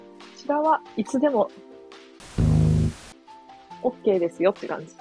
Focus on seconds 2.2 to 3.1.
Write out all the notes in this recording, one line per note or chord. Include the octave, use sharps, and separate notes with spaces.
G#1 D#2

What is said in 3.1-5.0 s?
OK ですよって感じ。